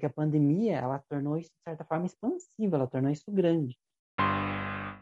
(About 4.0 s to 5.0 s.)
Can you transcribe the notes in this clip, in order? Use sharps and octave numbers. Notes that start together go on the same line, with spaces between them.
G1 G2 C6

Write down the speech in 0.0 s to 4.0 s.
que a pandemia, ela tornou isso, de certa forma, expansiva, ela tornou isso grande